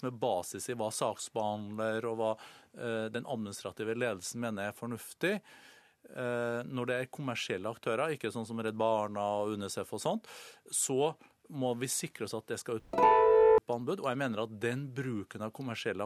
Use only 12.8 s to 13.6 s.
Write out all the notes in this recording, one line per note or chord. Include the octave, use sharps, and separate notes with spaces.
A4 B4 E5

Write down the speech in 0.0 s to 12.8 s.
med basis i hva saksbehandler og hva den administrative ledelsen mener er fornuftig, når det er kommersielle aktører, ikke sånn som Redd Barna og UNICEF og sånt, så må vi sikre oss at det skal